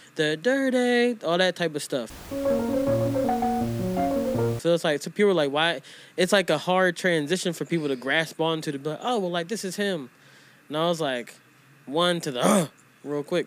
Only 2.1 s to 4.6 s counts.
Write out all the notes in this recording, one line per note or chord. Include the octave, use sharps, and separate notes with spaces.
C#4
C#5
A#3
A#4
C#4 C5
A#2 C#5
C#5
C#4
C5
A#3 F#5
A#3 F#5
A#2
F#3
C#4 F5
C#5
A#3
C5
A#2 A#4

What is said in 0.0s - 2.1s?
the dirty, all that type of stuff.